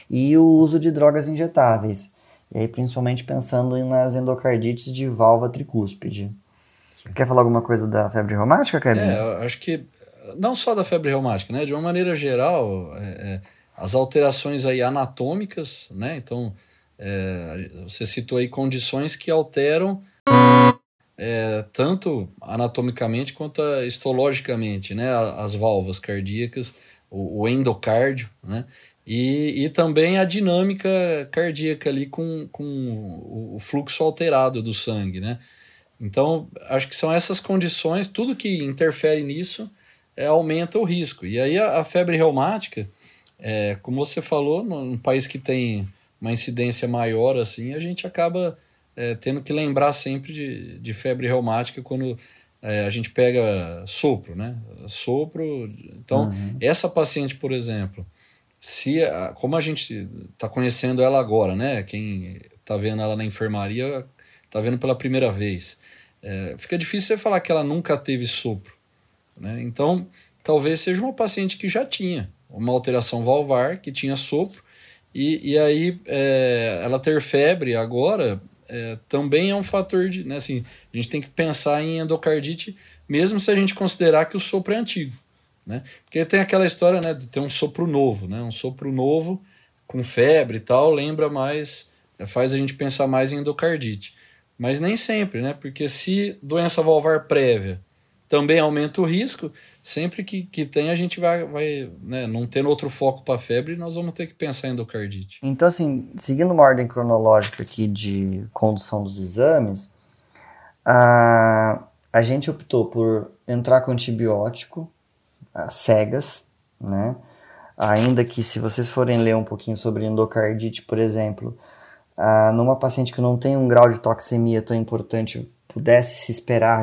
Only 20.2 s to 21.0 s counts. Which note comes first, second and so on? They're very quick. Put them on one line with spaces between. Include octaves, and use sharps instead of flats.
C#4 B2 B3